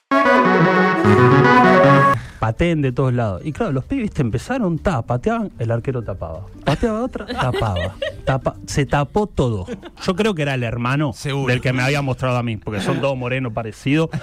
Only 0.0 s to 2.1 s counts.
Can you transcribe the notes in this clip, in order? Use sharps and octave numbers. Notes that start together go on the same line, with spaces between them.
C#4 E5
B3 C#5
F#4
F#3 G#4
E3 B4
F#3 C#5
G#4
F#4
E4
G#2 F#4
B2
C#3
B3 G#4
F#5
F#3 E5
C#5
C#3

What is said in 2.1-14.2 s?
Pateen de todos lados. Y claro, los pibes ¿viste? empezaron, ta, pateaban, el arquero tapaba. Pateaba otra, tapaba. Tapa, se tapó todo. Yo creo que era el hermano Seguro. del que me había mostrado a mí, porque son todos morenos parecidos.